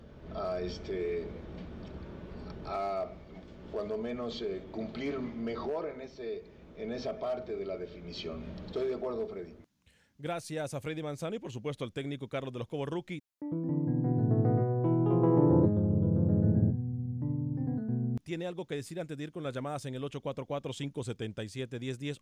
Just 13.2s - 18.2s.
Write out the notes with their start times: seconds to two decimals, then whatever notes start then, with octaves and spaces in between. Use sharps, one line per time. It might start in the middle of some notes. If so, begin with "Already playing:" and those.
13.42 D4
13.52 E3 E4
13.64 C4
13.69 D3 D4
13.87 B2 B3
14.04 B2 B3
14.18 A2 A3
14.31 A2 A3
14.45 B2 B3
14.57 B2 B3
14.84 E3 E4
15.06 G#4
15.10 F3 F4
15.23 E3 E4
15.37 D3 D4
15.50 F2 F3
15.63 G#2 G#3
15.76 F2 F3
15.90 D3
16.03 E3
16.16 F2 F3
16.29 G#2 G#3
16.42 A2 A3
16.55 B2 B3
17.22 D3 D4
17.57 C4
17.67 B3
17.78 A3
17.88 B2 B3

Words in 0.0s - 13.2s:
a este a cuando menos eh, cumplir mejor en ese en esa parte de la definición. Estoy de acuerdo, Freddy. Gracias a Freddy Manzano y por supuesto al técnico Carlos de los Cobos Rookie.